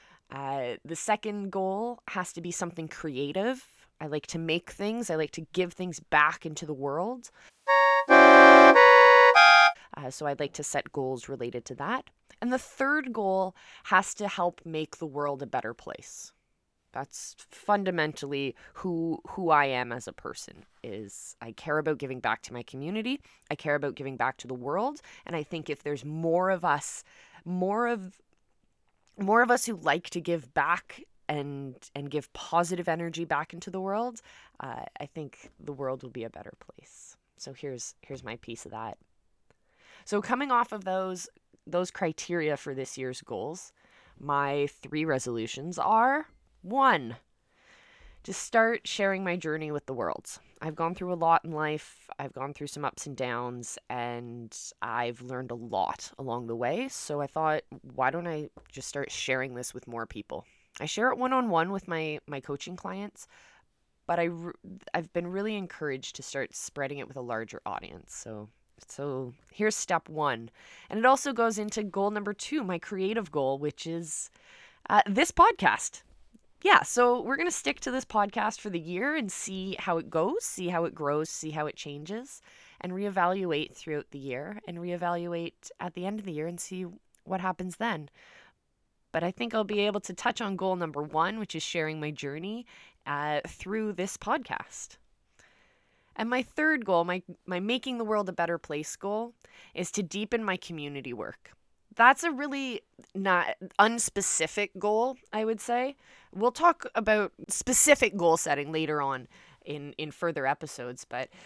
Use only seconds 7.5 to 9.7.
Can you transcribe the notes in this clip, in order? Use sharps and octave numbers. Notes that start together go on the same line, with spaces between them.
C#5 A#5
C#4 E4 F#4 C5 D5 G5
B4 C#5 A#5
F5 G5 G#5 D#6